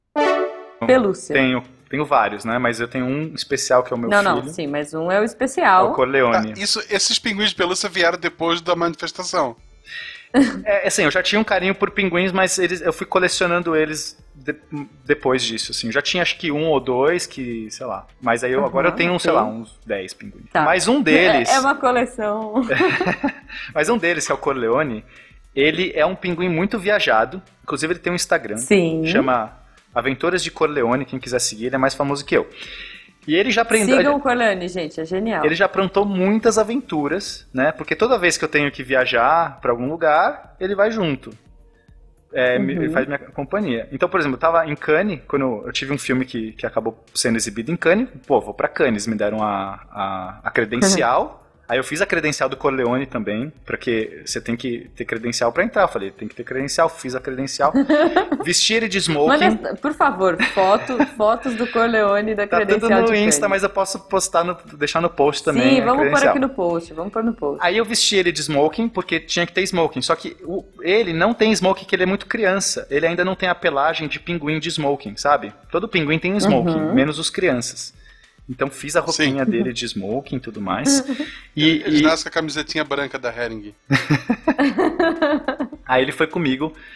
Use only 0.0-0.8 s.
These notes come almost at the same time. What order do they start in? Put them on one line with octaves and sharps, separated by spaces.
D4 D5 A4 E5 F#4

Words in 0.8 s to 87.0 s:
De pelúcia. Tenho. Tenho vários, né? Mas eu tenho um especial que é o meu não, filho. não, sim, mas um é o É especial. o Tá, Corleone. isso, esses pinguins de pelúcia vieram depois da manifestação. É, assim, eu já tinha um carinho por pinguins, mas eles, eu fui colecionando eles de- depois disso, assim. Eu já tinha acho que um ou dois que, sei lá. Mas aí eu, Uhum, agora eu tenho, ok. sei lá, uns 10 pinguins. Tá. Mas um deles. É, é uma coleção. Mas um deles, que é o Corleone, ele é um pinguim muito viajado. Inclusive, ele tem um Instagram. Sim. Chama Aventuras de Corleone. Quem quiser seguir, ele é mais famoso que eu. E ele já aprendeu. Sigam o Corleone, gente, é genial. Ele já aprontou muitas aventuras, né? Porque toda vez que eu tenho que viajar pra algum lugar, ele vai junto. É, me- Uhum. Ele faz minha companhia. Então, por exemplo, eu tava em Cannes, quando eu tive um filme que, que acabou sendo exibido em Cannes. Pô, vou pra Cannes, me deram a, a, a credencial. Aí eu fiz a credencial do Corleone também, porque você tem que ter credencial para entrar. Eu falei, tem que ter credencial, fiz a credencial. Vesti ele de smoking. Manda, por favor, foto, fotos do Corleone da Tá credencial tudo no Insta, mas eu posso postar no, deixar no post também. Sim, vamos pôr aqui no post, vamos pôr no post. Aí eu vesti ele de smoking, porque tinha que ter smoking. Só que o- ele não tem smoking, que ele é muito criança. Ele ainda não tem a pelagem de pinguim de smoking, sabe? Todo pinguim tem um smoking, Uhum. menos os crianças. Então fiz a roupinha Sim. dele de smoking e tudo mais. E, Eles e nascem com a camisetinha branca da Hering. aí ele foi comigo